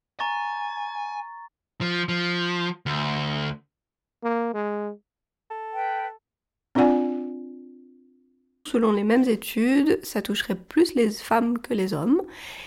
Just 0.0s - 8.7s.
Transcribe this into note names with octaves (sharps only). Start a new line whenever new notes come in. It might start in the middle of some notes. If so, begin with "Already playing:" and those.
G#5 A#5 C#6 A6
F3
F3
D2
A#3
G#3
A4
B4 G5
C4 D4 F4 D5 F#5 G#5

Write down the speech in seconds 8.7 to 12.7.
selon les mêmes études, ça toucherait plus les femmes que les hommes.